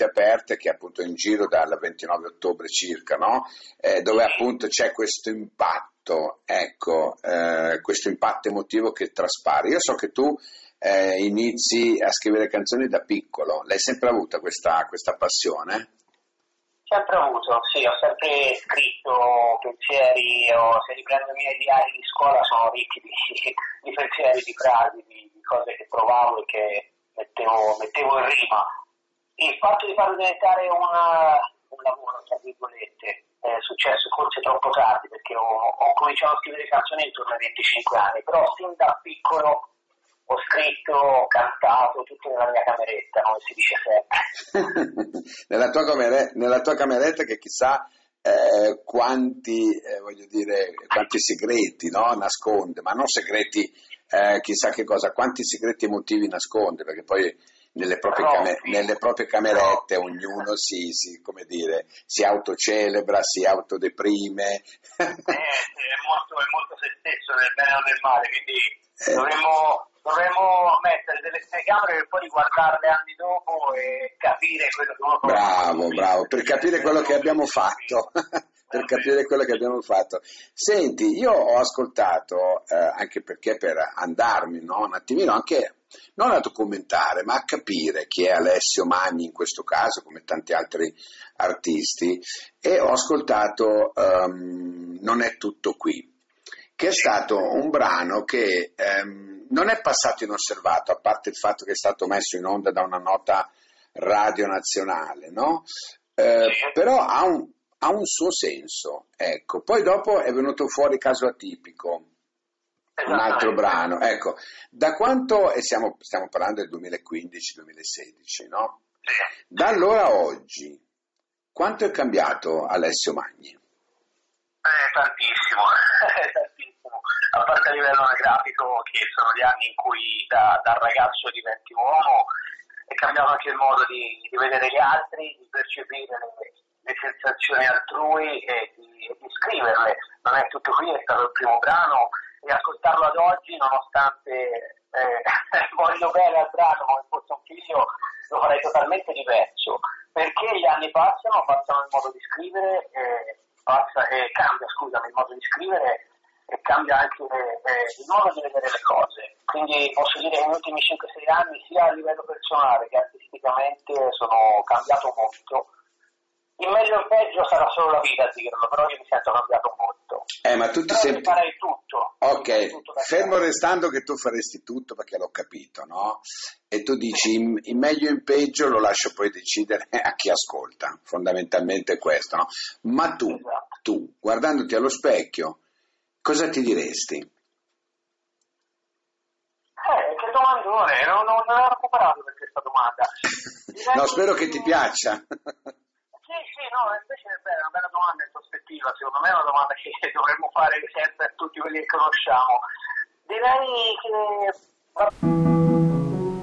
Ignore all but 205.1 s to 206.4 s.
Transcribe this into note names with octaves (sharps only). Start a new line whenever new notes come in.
E3
E3
E3
C#3
F#3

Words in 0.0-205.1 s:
Aperte che è appunto in giro dal 29 ottobre circa, no? eh, dove appunto c'è questo impatto, ecco, eh, questo impatto emotivo che traspare. Io so che tu eh, inizi a scrivere canzoni da piccolo. L'hai sempre avuta questa, questa passione? Sempre avuto, sì, ho sempre scritto pensieri, o se riprendo i miei diari di scuola sono ricchi di, di pensieri, di frasi, di, di, cose che provavo e che mettevo, mettevo in rima. Il fatto di farlo diventare una, un lavoro, tra virgolette, è successo forse troppo tardi perché ho, ho cominciato a scrivere canzoni intorno ai 25 anni, però sin da piccolo ho scritto, ho cantato, tutto nella mia cameretta, come si dice sempre. nella, tua camere- nella, tua cameretta che chissà eh, quanti, eh, dire, quanti, segreti no? nasconde, ma non segreti eh, chissà che cosa, quanti segreti emotivi nasconde, perché poi nelle proprie, no, cam- sì. nelle proprie camerette no. ognuno si, si, dire, si, autocelebra, si autodeprime. Eh, è, molto, è molto se stesso nel bene o nel male, quindi eh. dovremmo dovremmo mettere delle telecamere per poi riguardarle anni dopo e capire quello che uno Bravo, bravo, per capire quello che abbiamo fatto. per capire quello che abbiamo fatto. Senti, io ho ascoltato, eh, anche perché per andarmi no, un attimino anche non a documentare, ma a capire chi è Alessio Magni in questo caso, come tanti altri artisti, e ho ascoltato um, Non è tutto qui, che è stato un brano che um, non è passato inosservato, a parte il fatto che è stato messo in onda da una nota radio nazionale, no? Eh, però ha un, ha un, suo senso, ecco. Poi dopo è venuto fuori caso atipico, un altro brano, ecco. Da quanto, e stiamo, stiamo parlando del 2015-2016, no? Da allora a oggi, quanto è cambiato Alessio Magni? Eh, tantissimo, tantissimo, a parte a livello anagrafico che sono gli anni in cui da, da ragazzo diventi uomo, è cambiato anche il modo di, di vedere gli altri, di percepire le, le sensazioni altrui e di, e di, scriverle. Non è tutto qui, è stato il primo brano e ascoltarlo ad oggi, nonostante eh, voglio bene al brano come fosse un figlio, lo farei totalmente diverso, perché gli anni passano, passano il modo di scrivere, e passa, e cambia, scusami, il modo di scrivere e cambia anche eh, il modo di vedere le cose. Quindi posso dire che negli ultimi 5-6 anni, sia a livello personale che artisticamente, sono cambiato molto. Il meglio e il peggio sarà solo la vita a dirlo, però io mi sento cambiato molto. Eh, ma tu ti senti... farei tutto. Ok, Tutto fermo restando che tu faresti tutto perché l'ho capito, no? E tu dici in, in meglio e in peggio lo lascio poi decidere a chi ascolta, fondamentalmente è questo, no? Ma tu, Esatto. tu, guardandoti allo specchio, cosa ti diresti? Eh, che domandone, non, non, non ero preparato per questa domanda. No, spero che ti piaccia. Sì, sì, no, invece è bella, una bella domanda introspettiva, secondo me è una domanda che dovremmo fare sempre a tutti quelli che conosciamo. Direi che va